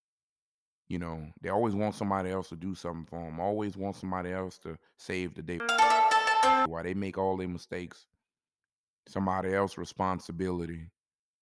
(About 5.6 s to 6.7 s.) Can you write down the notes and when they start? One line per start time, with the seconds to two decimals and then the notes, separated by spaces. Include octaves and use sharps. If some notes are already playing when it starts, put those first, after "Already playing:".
Already playing: A#3
5.69 F5
5.78 A4 D5
5.90 E5
6.11 A4 A5
6.27 A5
6.43 C4 G6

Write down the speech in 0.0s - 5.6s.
You know, they always want somebody else to do something for them. Always want somebody else to save the day.